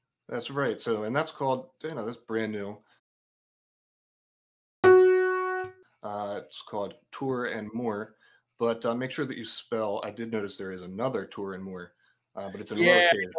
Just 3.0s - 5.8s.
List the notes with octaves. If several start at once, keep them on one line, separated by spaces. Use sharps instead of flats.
F#4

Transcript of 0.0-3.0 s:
That's right. So, and that's called, you know, that's brand new.